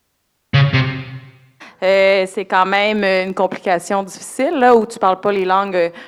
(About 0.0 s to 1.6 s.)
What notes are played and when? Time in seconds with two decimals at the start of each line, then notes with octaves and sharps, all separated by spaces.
0.54 C#3
0.73 C3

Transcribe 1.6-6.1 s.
euh, c'est quand même une complication difficile, là, où tu parles pas les langues euh,